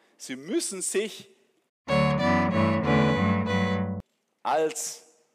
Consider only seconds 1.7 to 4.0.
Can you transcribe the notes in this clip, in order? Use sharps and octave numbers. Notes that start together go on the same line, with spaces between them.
D2 D3 F#3 C#5
F#2 E3 B3 D5
G2 E3 A3 C#5
E2 D3 A3 C#4 B4
G2 F#3 A3
G2 F#3 A3 B4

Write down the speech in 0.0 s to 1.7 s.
Sie müssen sich